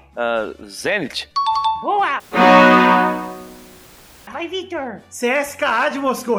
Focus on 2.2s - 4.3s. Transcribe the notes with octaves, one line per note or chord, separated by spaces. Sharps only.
F#3 B3 D#4 F#4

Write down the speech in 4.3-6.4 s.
vai, Victor! CSKA de Moscou.